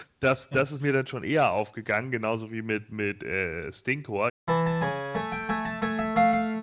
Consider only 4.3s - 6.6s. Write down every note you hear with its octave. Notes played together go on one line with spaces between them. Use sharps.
E3 A5
A5
C#3 G#5
A3 G#5
G5
A3 G#5
A5
A3 G#5
E5
A3 F5
F5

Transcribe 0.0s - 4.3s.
das, das ist mir dann schon eher aufgegangen, genauso wie mit, mit äh, Stinkor.